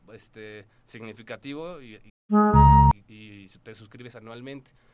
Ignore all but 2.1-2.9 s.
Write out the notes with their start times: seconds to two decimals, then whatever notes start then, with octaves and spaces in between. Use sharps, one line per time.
2.30 G#3
2.54 C#2 A#5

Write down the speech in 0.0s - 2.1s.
este, significativo y,